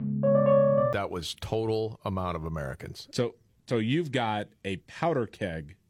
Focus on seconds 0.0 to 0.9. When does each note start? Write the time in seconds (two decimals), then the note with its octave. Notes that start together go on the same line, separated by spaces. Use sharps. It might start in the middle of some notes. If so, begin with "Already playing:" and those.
Already playing: C#3 G#3 B3
0.23 C#3 G#3 B3 C#5
0.35 D5
0.46 C#5
0.78 B2 D5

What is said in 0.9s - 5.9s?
that was total amount of Americans. So so you've got a powder keg